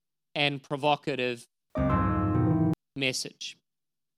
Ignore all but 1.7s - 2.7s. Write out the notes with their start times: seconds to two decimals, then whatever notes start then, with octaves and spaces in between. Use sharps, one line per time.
1.75 F#1 C#2 C4 D#5 D6
1.89 F2 G#2 C6 E6
2.34 B2 D#3
2.47 E3 E4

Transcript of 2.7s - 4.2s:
message.